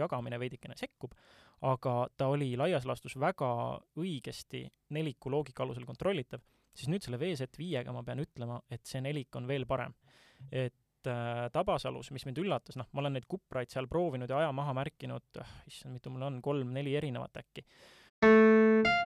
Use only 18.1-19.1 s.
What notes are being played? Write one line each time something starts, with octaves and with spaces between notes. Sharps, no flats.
A3
F5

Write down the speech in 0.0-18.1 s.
jagamine veidikene sekkub, aga ta oli laias laastus väga õigesti neliku loogika alusel kontrollitav, siis nüüd selle VZ5-ga ma pean ütlema, et see nelik on veel parem. et Tabasalus, mis mind üllatas, noh, ma olen neid kupraid seal proovinud ja aja maha märkinud, äh, issand, mitu mul on, kolm-neli erinevat äkki.